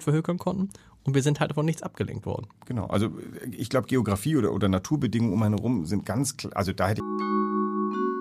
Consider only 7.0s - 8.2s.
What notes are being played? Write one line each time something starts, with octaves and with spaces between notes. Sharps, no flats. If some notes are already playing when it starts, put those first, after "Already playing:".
Already playing: G#3 D#4 F#4 C#6
G#3 D#4 F#4 C#6
A#3 C#4 F#4